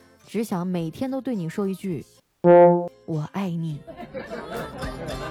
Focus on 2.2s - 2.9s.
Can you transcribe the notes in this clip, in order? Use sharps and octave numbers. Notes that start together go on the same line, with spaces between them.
F3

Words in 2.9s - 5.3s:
我爱你。